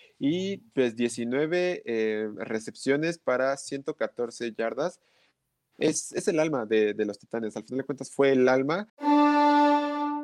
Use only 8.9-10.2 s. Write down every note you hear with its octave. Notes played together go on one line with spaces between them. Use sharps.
D4